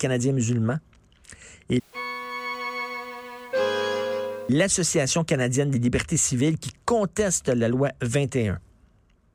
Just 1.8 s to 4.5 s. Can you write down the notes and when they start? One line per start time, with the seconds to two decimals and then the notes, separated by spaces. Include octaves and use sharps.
1.93 B3 C#6
3.53 G#2 A#3 G#4 B4 C5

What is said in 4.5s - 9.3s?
l'Association canadienne des libertés civiles qui conteste la loi 21.